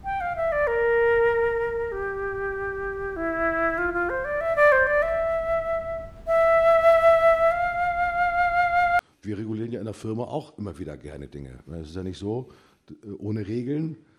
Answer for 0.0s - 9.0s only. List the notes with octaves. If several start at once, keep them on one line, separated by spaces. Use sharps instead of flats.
G5
F5
E5
D5
A#4
G4
E4
F4
F4
C5
D5
E5
D5
C5
D5
E5
E5
F5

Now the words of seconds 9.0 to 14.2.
Wir regulieren ja in der Firma auch immer wieder gerne Dinge. Es ist ja nicht so, ohne Regeln